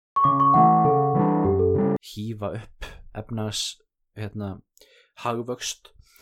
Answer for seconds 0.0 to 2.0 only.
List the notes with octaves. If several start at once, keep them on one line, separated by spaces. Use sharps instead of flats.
C#6
C#3 D6
C#6
E3 A3 F#5
C#3 A4
E3 G3 D4
F#2 G4
A4
C#3 G3 A4